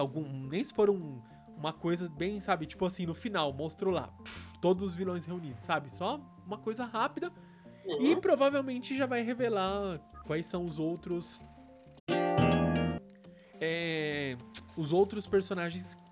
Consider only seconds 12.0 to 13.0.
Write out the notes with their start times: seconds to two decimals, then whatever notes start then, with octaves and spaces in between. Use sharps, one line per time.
12.08 F3 D4 G4
12.38 E2 G#3 A#3
12.52 G#5
12.76 A#4